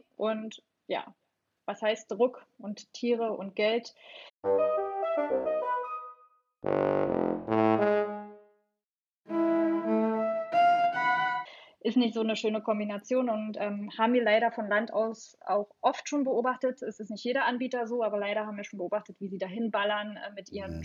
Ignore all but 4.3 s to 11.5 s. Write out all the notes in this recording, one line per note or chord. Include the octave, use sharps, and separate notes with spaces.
G2
D#5
G4
E5
D4
C2
D#5
B4
D#6
G1
F1
A2
G#3
G#3 E4
A3
E5
F5
F#5 B5